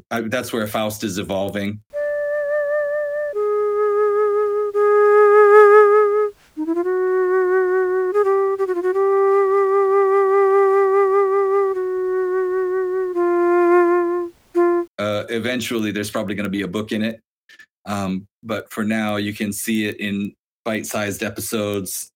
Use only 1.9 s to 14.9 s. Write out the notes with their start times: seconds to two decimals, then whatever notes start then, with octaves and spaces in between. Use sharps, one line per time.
1.94 D5
3.34 G#4
4.73 G#4
6.57 D#4
6.66 E4
6.75 F4
6.84 F#4
8.13 G#4
8.25 G4
8.58 G4
8.67 F#4
8.75 F4
8.82 F#4
8.94 G4
11.75 F#4
13.14 F4
14.55 F4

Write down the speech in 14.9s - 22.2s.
Uh, eventually, there's probably going to be a book in it. Um, but for now, you can see it in bite-sized episodes.